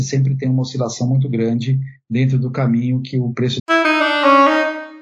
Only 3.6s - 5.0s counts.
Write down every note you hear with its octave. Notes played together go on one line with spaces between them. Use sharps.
E4
D#4
D4
C#4
D#4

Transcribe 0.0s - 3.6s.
sempre tem uma oscilação muito grande dentro do caminho que o preço